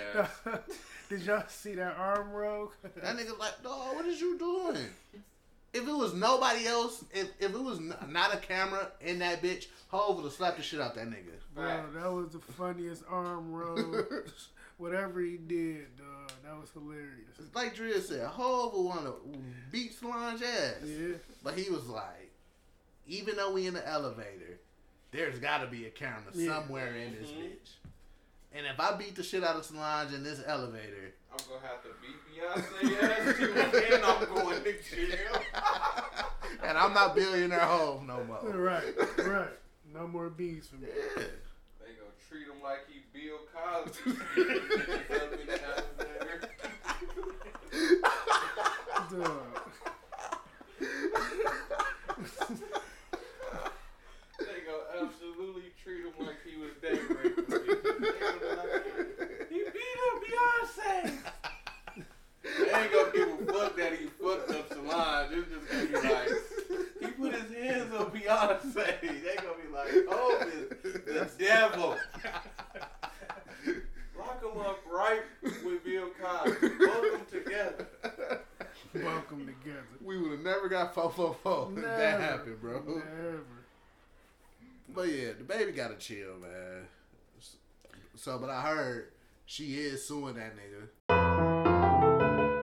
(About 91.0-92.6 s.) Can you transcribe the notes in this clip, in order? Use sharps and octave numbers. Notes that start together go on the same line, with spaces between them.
F2 B4
E3
F2 F4
G4
C3 E3
A4
D2 B4
B4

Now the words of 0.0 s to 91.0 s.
ass. Did y'all see that arm roll? That nigga like, dog, what is you doing? If it was nobody else, if, if it was n- not a camera in that bitch, Hov would have slapped the shit out that nigga. Bro, that was the funniest arm roll. Whatever he did, dog, that was hilarious. Like Drill said, Hov would want to beat Solange ass. Yeah. But he was like, even though we in the elevator, there's got to be a camera Yeah. somewhere in this mm-hmm. bitch. And if I beat the shit out of Solange in this elevator, I'm gonna have to beat Beyonce ass too, and I'm going to jail. and I'm not billionaire Hov no more. Right, right. No more beats for me. Yeah. They gonna treat him like he Bill Cosby. Up in the elevator. Dog. They gonna absolutely treat him like he was day raping me. They gonna be like, He beat up Beyonce. They ain't gonna give a fuck that he fucked up Solange. It's just gonna be like, he put his hands on Beyonce. They gonna be like, oh, the, the devil. Lock him up right with Bill Cosby. Both them together. Welcome together. We would have never got 444 if that Never. happened, bro. Never. But yeah, the baby gotta chill, man. So, but I heard she is suing that nigga.